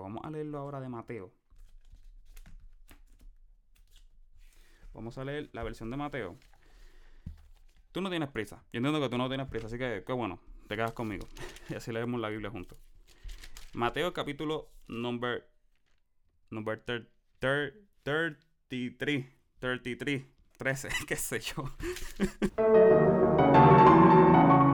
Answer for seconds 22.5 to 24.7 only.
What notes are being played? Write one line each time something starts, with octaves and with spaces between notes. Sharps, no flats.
A3 E5
F#3 D#5
D#2
F#3
D#2
C#3 F#5
D#2 A5
F#3 C#6
A5
E2 C6
F#3
A5
E2
C#3 F#5
C#6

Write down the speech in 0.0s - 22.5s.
Vamos a leerlo ahora de Mateo. Vamos a leer la versión de Mateo. Tú no tienes prisa. Yo entiendo que tú no tienes prisa, así que qué bueno, te quedas conmigo. y así leemos la Biblia juntos. Mateo capítulo number number 33 33 13, qué sé yo.